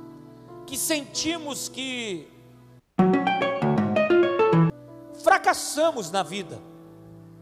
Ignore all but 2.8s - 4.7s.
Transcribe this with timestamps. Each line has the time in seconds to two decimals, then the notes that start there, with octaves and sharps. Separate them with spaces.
2.99 F#3
3.13 C#4
3.27 G5
3.42 C#5
3.62 D2
3.78 G#2
3.96 D#5
4.10 F4
4.23 C#5
4.39 A4
4.53 E3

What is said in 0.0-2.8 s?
que sentimos que